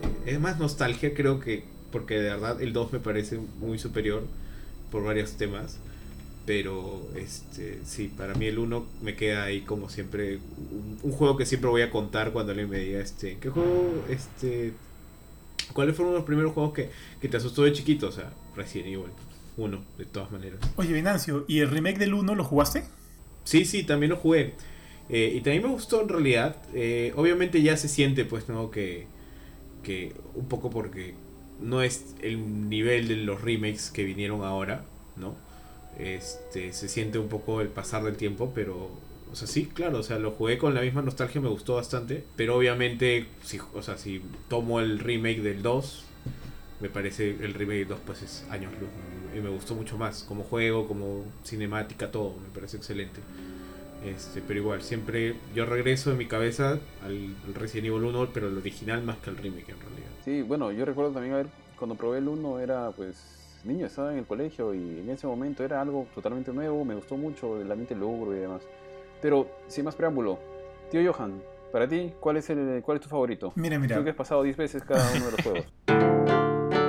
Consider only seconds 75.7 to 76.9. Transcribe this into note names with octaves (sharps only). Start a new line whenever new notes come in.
A2 D3 G3
F3
D4 F4 G4
F#3 D4 A4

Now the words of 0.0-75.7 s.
eh, es más nostalgia, creo que. Porque de verdad el 2 me parece muy superior. Por varios temas. Pero este sí, para mí el 1 me queda ahí como siempre. Un, juego que siempre voy a contar cuando alguien me diga este. ¿Qué juego? Este. ¿Cuáles fueron los primeros juegos que, que te asustó de chiquito? O sea, Resident Evil 1, de todas maneras. Oye, Venancio, ¿y el remake del 1 lo jugaste? Sí, sí, también lo jugué. Eh, y también me gustó en realidad. Eh, obviamente ya se siente, pues, ¿no? Que, que un poco porque no es el nivel de los remakes que vinieron ahora, ¿no? Este, se siente un poco el pasar del tiempo, pero, o sea, sí, claro, o sea, lo jugué con la misma nostalgia, me gustó bastante, pero obviamente, si, o sea, si tomo el remake del 2, me parece el remake del 2 pues es años luz, ¿no? Y me gustó mucho más, como juego, como cinemática, todo, me parece excelente. Este, pero igual, siempre yo regreso en mi cabeza al, al Resident Evil 1, pero el original más que el remake en realidad. Sí, bueno, yo recuerdo también, a ver, cuando probé el 1 era pues niño, estaba en el colegio y en ese momento era algo totalmente nuevo, me gustó mucho el ambiente logro y demás. Pero sin más preámbulo, tío Johan, para ti, ¿cuál es, el, cuál es tu favorito? Mira, mira. Tú que has pasado 10 veces cada uno de los juegos.